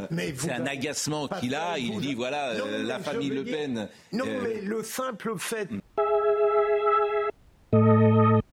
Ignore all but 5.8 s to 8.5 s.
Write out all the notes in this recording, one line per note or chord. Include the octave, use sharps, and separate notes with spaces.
G#4 E5
A2 A4 D#5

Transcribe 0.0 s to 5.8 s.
Euh, c'est un agacement qu'il a. Il dit voilà, euh, la famille Le Pen. non, euh, mais le simple fait hmm.